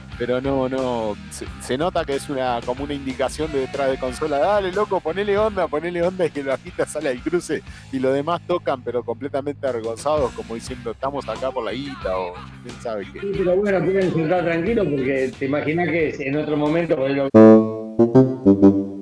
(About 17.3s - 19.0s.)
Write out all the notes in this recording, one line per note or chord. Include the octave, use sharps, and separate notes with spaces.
A2
A#2
C3
G2
G2